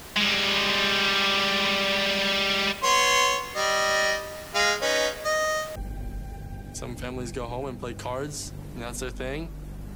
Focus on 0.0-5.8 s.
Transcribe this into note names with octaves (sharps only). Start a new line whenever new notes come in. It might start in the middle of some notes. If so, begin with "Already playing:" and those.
G3 G#3
B3 C#5 C6
G3 D#5
G#3 F5
C#4 D#4 B4
D#5